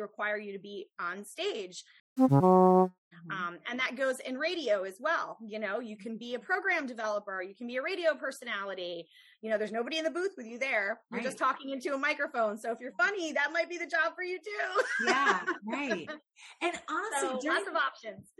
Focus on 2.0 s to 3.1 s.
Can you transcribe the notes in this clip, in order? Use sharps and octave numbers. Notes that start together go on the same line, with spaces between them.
C4
C#3
F#3